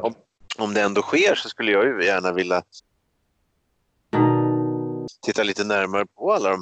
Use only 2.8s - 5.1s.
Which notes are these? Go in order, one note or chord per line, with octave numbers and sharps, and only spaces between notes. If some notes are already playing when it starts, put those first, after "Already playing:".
B2 D#3 D4 D#4